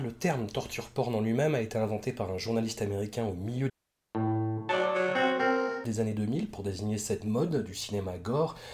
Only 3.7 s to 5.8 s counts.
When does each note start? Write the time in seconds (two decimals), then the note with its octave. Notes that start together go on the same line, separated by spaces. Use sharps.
4.15 A2
4.69 F#3 D5 A5
4.95 F#3
5.15 C4 F#4
5.40 C4 A#4